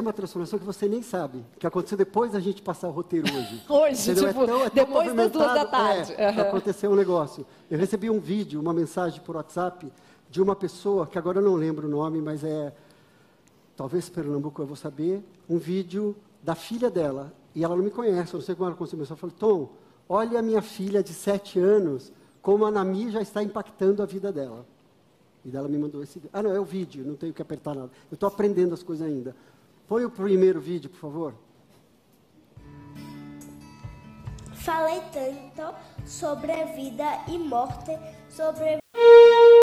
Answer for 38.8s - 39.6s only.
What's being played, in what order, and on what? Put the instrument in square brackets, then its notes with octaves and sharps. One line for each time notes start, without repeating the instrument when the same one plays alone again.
[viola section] A#4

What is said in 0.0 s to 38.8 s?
uma transformação que você nem sabe, que aconteceu depois da gente passar o roteiro hoje. hoje, Entendeu? É tipo, é tão, é tão depois das duas da tarde. É, uhum. Aconteceu um negócio. Eu recebi um vídeo, uma mensagem por WhatsApp de uma pessoa, que agora eu não lembro o nome, mas é, talvez Pernambuco eu vou saber, um vídeo da filha dela. E ela não me conhece, eu não sei como ela começou. Eu falei, Tom, Olha a minha filha de sete anos, como a Nami já está impactando a vida dela. E ela me mandou esse. Ah, não, é o vídeo, não tenho que apertar nada. Eu estou aprendendo as coisas ainda. Põe o primeiro vídeo, por favor. Falei tanto sobre a vida e morte, sobre